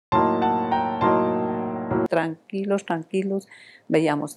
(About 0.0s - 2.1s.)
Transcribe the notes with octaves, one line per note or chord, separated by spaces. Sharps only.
A2 F#3 A#3 D#4 A5 C6
F#5 A5
G5 A#5
A2 F#3 A#3 D#4 A5 C6
A2 F#3 A#3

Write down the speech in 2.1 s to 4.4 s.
tranquilos, tranquilos, veíamos